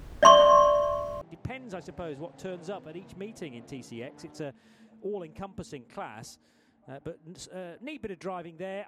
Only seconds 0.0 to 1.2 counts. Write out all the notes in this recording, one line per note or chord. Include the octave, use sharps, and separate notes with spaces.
D5 E5 C6 C#6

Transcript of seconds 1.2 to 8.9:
It depends, I suppose, what turns up at each meeting in TCX. It's a all-encompassing class. Uh, but uh, neat bit of driving there.